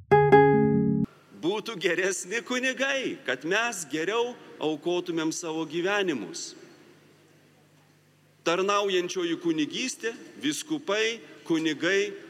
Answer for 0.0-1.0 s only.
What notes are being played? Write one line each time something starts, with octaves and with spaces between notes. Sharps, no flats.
D3 G#4
C#4 G#4
A3
F#3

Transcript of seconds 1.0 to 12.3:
būtų geresni kunigai, kad mes geriau aukotumėm savo gyvenimus. Tarnaujančioji kunigystė, viskupai, kunigai,